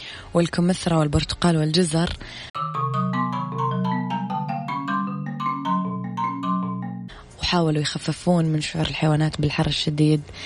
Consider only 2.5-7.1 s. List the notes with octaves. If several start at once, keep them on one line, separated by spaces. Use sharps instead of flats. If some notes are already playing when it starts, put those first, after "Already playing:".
D#3 D6 E6
C3 C#6 D#6
F#3 C#6 D#6
B3 C6 D6
D#3 B5 C#6
C3
A#5 C6
F#3
A5 B5
B3
G3 G#5 A#5
D3 G5 A5
A#3 F5 G5
C#4 B5 C#6
G3 C6 D6
D3
A#3
C6 D6
C#4
F#3 A#5 C6
B2
A#3
A#5 C6
C#4
F#3 C6 D6
B2
A#3